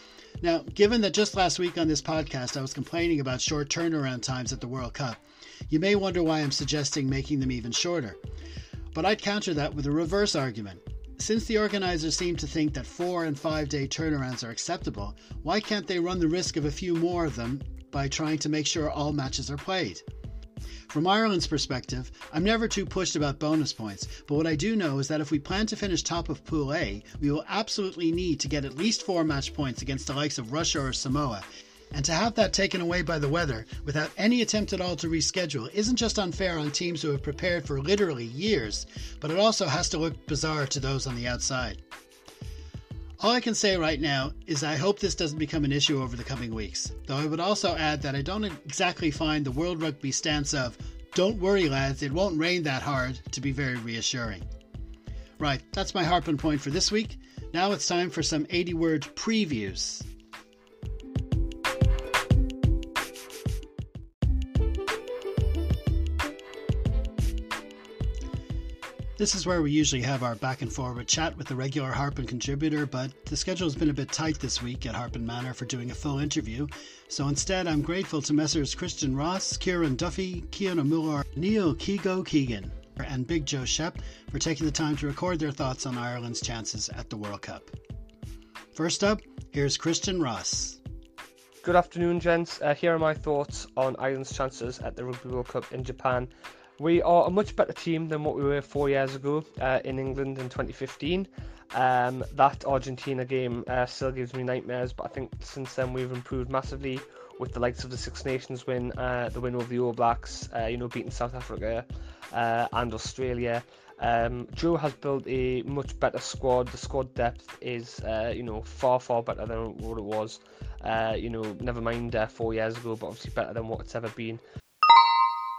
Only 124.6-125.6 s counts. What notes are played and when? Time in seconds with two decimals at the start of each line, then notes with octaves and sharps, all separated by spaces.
124.83 D#6
124.90 A#5
124.96 C6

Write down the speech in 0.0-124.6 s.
Now, given that just last week on this podcast I was complaining about short turnaround times at the World Cup, you may wonder why I'm suggesting making them even shorter. But I'd counter that with a reverse argument. Since the organizers seem to think that four and five day turnarounds are acceptable, why can't they run the risk of a few more of them by trying to make sure all matches are played? From Ireland's perspective, I'm never too pushed about bonus points, but what I do know is that if we plan to finish top of Pool A, we will absolutely need to get at least four match points against the likes of Russia or Samoa. And to have that taken away by the weather without any attempt at all to reschedule isn't just unfair on teams who have prepared for literally years, but it also has to look bizarre to those on the outside. All I can say right now is I hope this doesn't become an issue over the coming weeks, though I would also add that I don't exactly find the World Rugby stance of, don't worry lads, it won't rain that hard, to be very reassuring. Right, that's my harping point for this week. Now it's time for some 80 word previews. This is where we usually have our back and forward chat with the regular Harpin contributor, but the schedule has been a bit tight this week at Harpin Manor for doing a full interview. So instead, I'm grateful to Messrs. Christian Ross, Kieran Duffy, Kian Muller, Neil Kigo Keegan, and Big Joe Shep for taking the time to record their thoughts on Ireland's chances at the World Cup. First up, here's Christian Ross. Good afternoon, gents. Uh, here are my thoughts on Ireland's chances at the Rugby World Cup in Japan we are a much better team than what we were four years ago uh, in England in 2015. Um, that Argentina game uh, still gives me nightmares, but I think since then we've improved massively with the likes of the Six Nations win, uh, the win over the All Blacks, uh, you know, beating South Africa uh, and Australia. Um, Joe has built a much better squad. The squad depth is, uh, you know, far far better than what it was. Uh, you know, never mind uh, four years ago, but obviously better than what it's ever been.